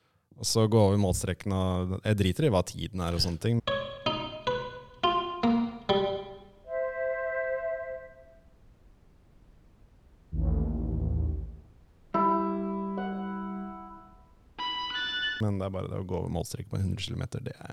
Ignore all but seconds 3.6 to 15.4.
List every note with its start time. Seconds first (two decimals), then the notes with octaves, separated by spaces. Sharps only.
3.68 C#5
4.06 D#4
4.47 B4
5.04 F4
5.43 A#3
5.89 G3
6.65 C5 E5
10.32 A1 D#2
12.14 G3 E4
12.97 F#5
14.58 B5
14.92 F#6 A6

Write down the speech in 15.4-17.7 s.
men det er bare det å gå over målstreken på 100 km, det